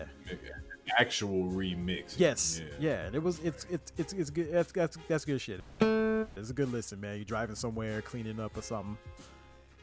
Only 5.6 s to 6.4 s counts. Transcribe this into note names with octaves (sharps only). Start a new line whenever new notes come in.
A3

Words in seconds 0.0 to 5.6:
yeah. Actual remix. Yes, yeah. and it was it's it's it's it's good. That's that's that's good shit.